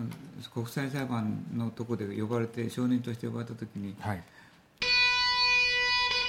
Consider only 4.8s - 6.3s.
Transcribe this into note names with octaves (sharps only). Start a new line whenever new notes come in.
B4
B4